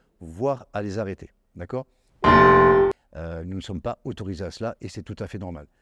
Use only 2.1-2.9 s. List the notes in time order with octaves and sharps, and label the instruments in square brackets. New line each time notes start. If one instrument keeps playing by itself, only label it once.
[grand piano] F1 A#1 [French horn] G4 [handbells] C6 A6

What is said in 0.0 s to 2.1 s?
voire à les arrêter. D'accord?